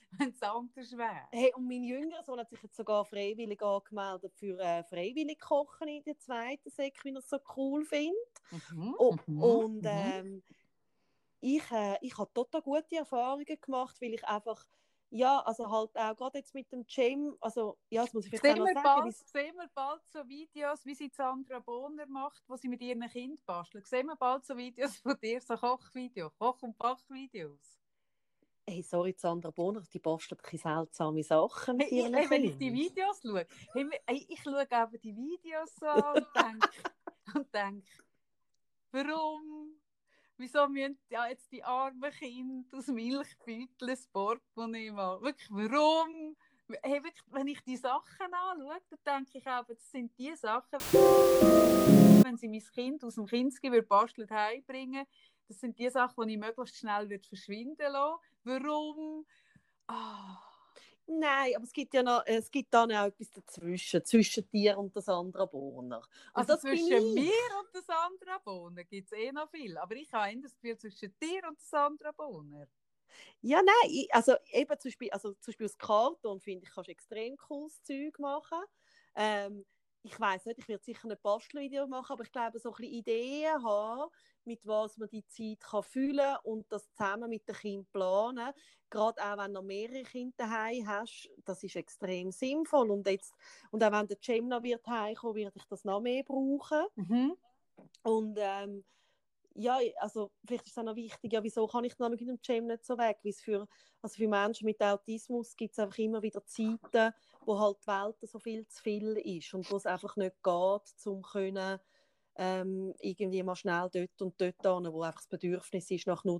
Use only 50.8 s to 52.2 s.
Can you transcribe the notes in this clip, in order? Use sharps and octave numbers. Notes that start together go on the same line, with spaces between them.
F4 G4 C5 C#5
G3 A3 B3 E4 D#5
C3 E3 F3 G#3 C#4 F4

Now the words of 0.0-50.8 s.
wenn es anders wäre. Hey, und mein jüngerer Sohn hat sich jetzt sogar freiwillig angemeldet für äh, freiwillig Kochen in der zweiten Sek, wie er es so cool findet. Mhm, und, mhm, und mhm. ähm, ich, äh, ich habe total gute Erfahrungen gemacht, weil ich einfach ja, also halt auch gerade jetzt mit dem Gym, also ja, das muss ich vielleicht sehen noch sagen. Bald, sehen wir bald so Videos, wie sie Sandra Bohner macht, wo sie mit ihren Kind bastelt. Sehen wir bald so Videos von dir, so Kochvideos, Koch- und Bachvideos. Hey, sorry, Sandra Bohner, die bastelt ein seltsame Sachen mit ihren hey, Wenn ich die Videos schaue, hey, ich schaue aber die Videos so und denke, und denke, warum wieso müssen ja jetzt die armen Kinder aus Milchbeuteln Portemonnaie machen? Wirklich, warum hey, wirklich, wenn ich die Sachen anschaue, dann denke ich auch, das sind die Sachen,